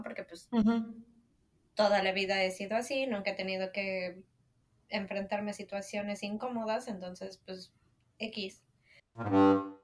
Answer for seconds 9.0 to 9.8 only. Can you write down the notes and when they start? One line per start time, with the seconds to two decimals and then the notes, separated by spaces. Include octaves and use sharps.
9.18 A#2
9.23 G#2
9.28 G2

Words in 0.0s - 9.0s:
Porque pues toda la vida he sido así, nunca he tenido que enfrentarme a situaciones incómodas, entonces pues X.